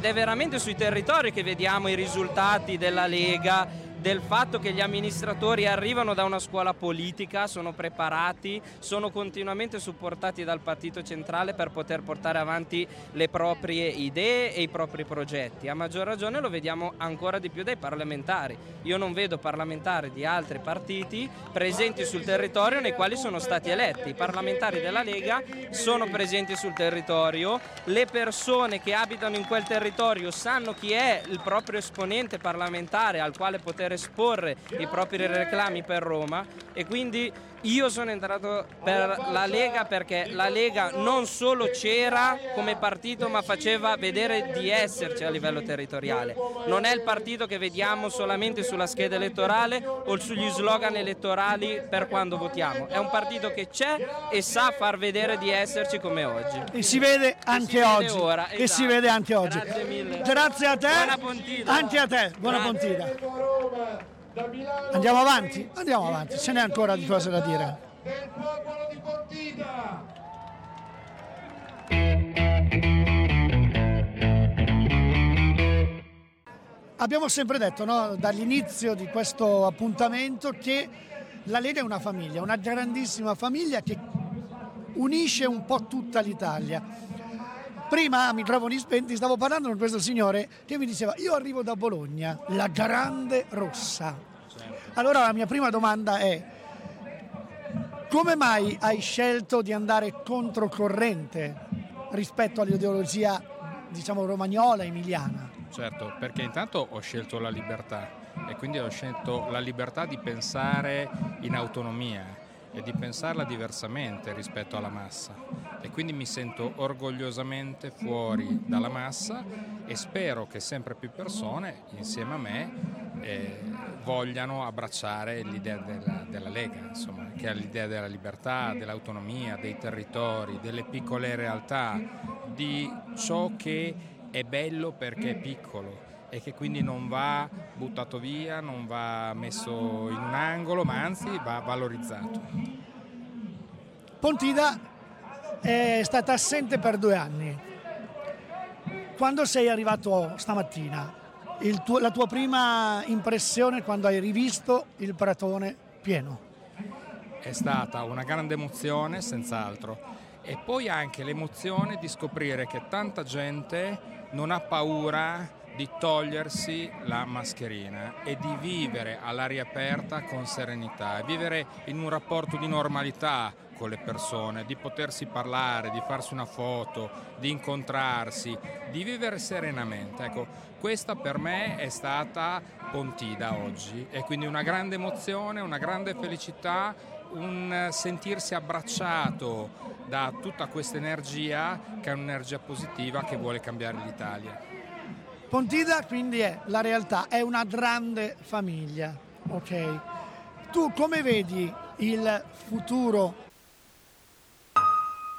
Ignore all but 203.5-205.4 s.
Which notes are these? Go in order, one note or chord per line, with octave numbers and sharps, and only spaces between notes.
D#6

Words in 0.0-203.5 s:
è veramente sui territori che vediamo i risultati della Lega, del fatto che gli amministratori arrivano da una scuola politica, sono preparati, sono continuamente supportati dal partito centrale per poter portare avanti le proprie idee e i propri progetti. A maggior ragione lo vediamo ancora di più dai parlamentari. Io non vedo parlamentari di altri partiti presenti sul territorio nei quali sono stati eletti. I parlamentari della Lega sono presenti sul territorio, le persone che abitano in quel territorio sanno chi è il proprio esponente parlamentare al quale poter esporre i propri reclami per Roma e quindi io sono entrato per la Lega perché la Lega non solo c'era come partito ma faceva vedere di esserci a livello territoriale. Non è il partito che vediamo solamente sulla scheda elettorale o sugli slogan elettorali per quando votiamo. È un partito che c'è e sa far vedere di esserci come oggi. E si vede anche si vede oggi. ora, E si esatto. vede anche oggi. Grazie mille. Grazie a te. Buona Pontida. Anche a te. Buona Grazie. Pontida. Andiamo avanti? Andiamo avanti, ce n'è ancora di cose da dire. Abbiamo sempre detto no, dall'inizio di questo appuntamento che la Lega è una famiglia, una grandissima famiglia che unisce un po' tutta l'Italia. Prima a microfoni spenti stavo parlando con questo signore che mi diceva io arrivo da Bologna, la grande rossa. Allora la mia prima domanda è come mai hai scelto di andare controcorrente rispetto all'ideologia diciamo romagnola, emiliana? Certo, perché intanto ho scelto la libertà e quindi ho scelto la libertà di pensare in autonomia e di pensarla diversamente rispetto alla massa. E quindi mi sento orgogliosamente fuori dalla massa e spero che sempre più persone insieme a me eh, vogliano abbracciare l'idea della, della Lega, insomma, che è l'idea della libertà, dell'autonomia, dei territori, delle piccole realtà, di ciò che è bello perché è piccolo e che quindi non va buttato via, non va messo in un angolo, ma anzi va valorizzato. Pontida è stata assente per due anni. Quando sei arrivato stamattina, tuo- la tua prima impressione quando hai rivisto il pratone pieno? È stata una grande emozione, senz'altro, e poi anche l'emozione di scoprire che tanta gente non ha paura di togliersi la mascherina e di vivere all'aria aperta con serenità, vivere in un rapporto di normalità con le persone, di potersi parlare, di farsi una foto, di incontrarsi, di vivere serenamente. Ecco, questa per me è stata Pontida oggi e quindi una grande emozione, una grande felicità, un sentirsi abbracciato da tutta questa energia che è un'energia positiva che vuole cambiare l'Italia. Pontida quindi è la realtà, è una grande famiglia, ok? Tu come vedi il futuro